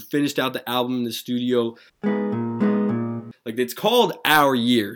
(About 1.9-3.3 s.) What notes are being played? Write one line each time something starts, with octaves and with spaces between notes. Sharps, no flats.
G#3 B3 D#4
A#2
G#3 B3 D#4
A#2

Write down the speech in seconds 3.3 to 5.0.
Like it's called Our Year.